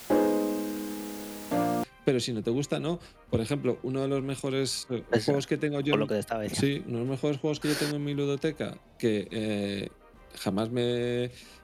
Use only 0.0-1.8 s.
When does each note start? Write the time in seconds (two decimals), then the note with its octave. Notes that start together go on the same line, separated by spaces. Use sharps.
0.10 G#3 B3 D#4 G#4 C5
1.51 A#2 F3 A#3 D4 F4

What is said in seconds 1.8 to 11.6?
Pero si no te gusta, no. Por ejemplo, uno de los mejores eh, juegos que tengo yo. Lo que estaba sí, uno de los mejores juegos que yo tengo en mi ludoteca, que eh, jamás me.